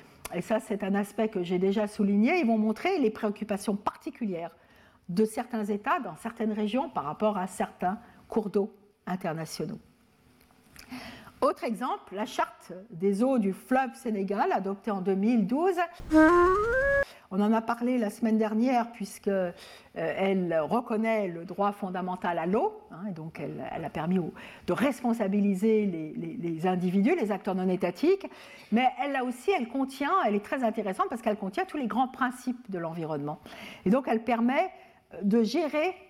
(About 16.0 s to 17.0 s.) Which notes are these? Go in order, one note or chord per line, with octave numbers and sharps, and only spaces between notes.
D#4
F4
F#4
G#4
A#4
C5
C#5